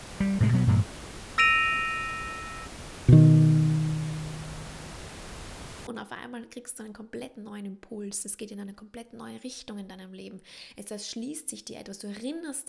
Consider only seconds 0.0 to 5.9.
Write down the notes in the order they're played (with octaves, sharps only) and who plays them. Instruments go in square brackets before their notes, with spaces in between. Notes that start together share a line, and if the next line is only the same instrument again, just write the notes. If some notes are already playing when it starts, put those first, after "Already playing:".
[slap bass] G3
A2 C3 D#3 G#3
B2 F#3 G#3 B3
G2 A#2 E3 G#3
[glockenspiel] E6 A#6 D7 D#7 F7
[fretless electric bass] B2 D#3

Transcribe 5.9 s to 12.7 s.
und auf einmal kriegst du einen komplett neuen Impuls. Es geht in eine komplett neue Richtung in deinem Leben. Es erschließt sich dir etwas. Du erinnerst